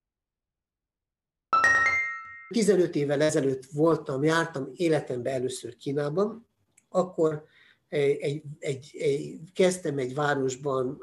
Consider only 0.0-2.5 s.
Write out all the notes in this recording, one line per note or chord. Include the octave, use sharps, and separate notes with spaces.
E6
A#6
A#6
C7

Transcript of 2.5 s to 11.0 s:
15 évvel ezelőtt voltam, jártam életemben először Kínában, akkor egy, egy, egy, kezdtem egy városban,